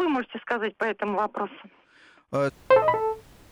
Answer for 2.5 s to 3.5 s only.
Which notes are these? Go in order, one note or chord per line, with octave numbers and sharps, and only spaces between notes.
C5
A4
D#5
B5
A4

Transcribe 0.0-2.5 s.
вы можете сказать по этому вопросу? Э,